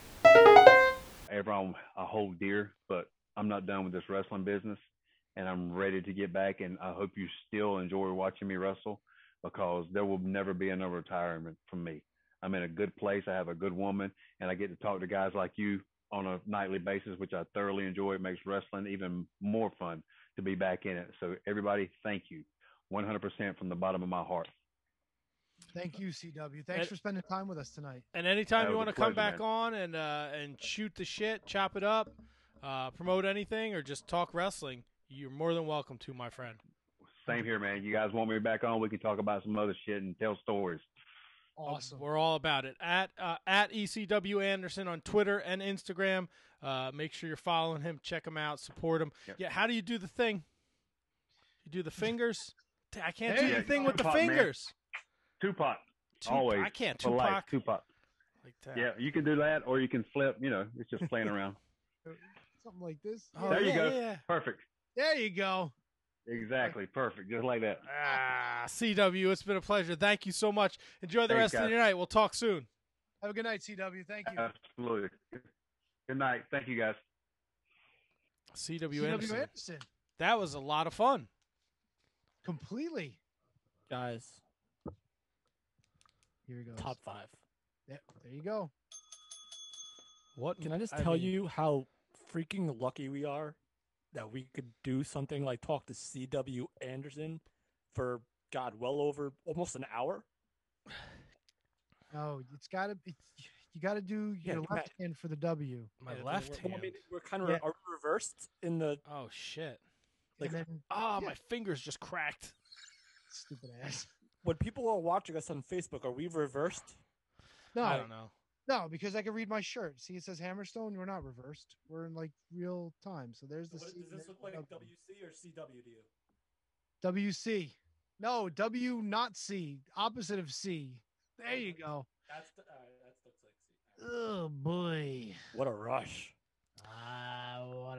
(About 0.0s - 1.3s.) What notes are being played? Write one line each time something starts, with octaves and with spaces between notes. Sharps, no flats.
E5
A#4
G#4
F#5
C5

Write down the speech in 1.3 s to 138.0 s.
everyone I hold dear, but I'm not done with this wrestling business, and I'm ready to get back. And I hope you still enjoy watching me wrestle because there will never be another retirement from me. I'm in a good place. I have a good woman, and I get to talk to guys like you on a nightly basis, which I thoroughly enjoy. It makes wrestling even more fun to be back in it. So, everybody, thank you 100% from the bottom of my heart. Thank you, CW. Thanks And- for spending time with us tonight. And anytime you want to come pleasure, back man. on and uh, and shoot the shit, chop it up, uh, promote anything, or just talk wrestling, you're more than welcome to, my friend. Same here, man. You guys want me back on? We can talk about some other shit and tell stories. Awesome. We're all about it. At uh, at ECW Anderson on Twitter and Instagram. Uh, make sure you're following him. Check him out. Support him. Yep. Yeah. How do you do the thing? You do the fingers. I can't Hey, do the thing with the Tupac, man. fingers. Tupac, Tupac- always. I can't. for life. Tupac. Tupac. Like that. Yeah, you can do that, or you can flip. You know, it's just playing around. Something like this. Oh, There you yeah, go. yeah. Perfect. There you go. Exactly. Perfect. Just like that. Ah, CW, it's been a pleasure. Thank you so much. Enjoy the Thanks, rest of guys. your night. We'll talk soon. Have a good night, CW. Thank you. Absolutely. Good night. Thank you, guys. CW, CW Anderson. Anderson. That was a lot of fun. Completely. Guys, Here we go. top five. Yeah, there you go. What Can I just I tell mean- you how freaking lucky we are that we could do something like talk to CW Anderson for God, well over almost an hour? Oh, it's got to. You got to do your you left got- hand for the W. My Yeah, left we're, hand. I mean, we're kind of Yeah. are we reversed in the Oh shit! Like- and then Ah, Yeah. my fingers just cracked. stupid ass. when people are watching us on Facebook. Are we reversed? No, I don't know. No, because I can read my shirt. See, it says Hammerstone. We're not reversed. We're in like real time. So there's the. What- does this and look like the W. WC or CW to you? WC. No, W not C. Opposite of C. There you go. That's the, uh, that looks like C. Oh boy. What a rush. Ah, what